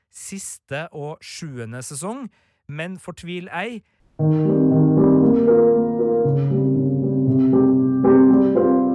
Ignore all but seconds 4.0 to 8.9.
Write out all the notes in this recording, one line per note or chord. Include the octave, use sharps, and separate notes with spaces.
D#3
G3 C4
D#3
G3 C4
A#3
F4 A#4
A#3
F4 A#4
C#3
G3 C4
C#3
G3 C4
C3
G3 C4 G4
C3
G3 C4 G4
G3
C4 F4 C5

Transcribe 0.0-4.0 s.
siste og sjuende sesong, men fortvil ei.